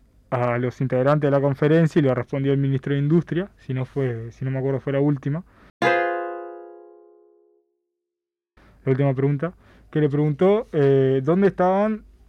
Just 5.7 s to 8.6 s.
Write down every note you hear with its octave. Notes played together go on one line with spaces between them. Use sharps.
F4 G#4 B4 C5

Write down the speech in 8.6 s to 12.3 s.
la última pregunta, que le preguntó eh, dónde estaban,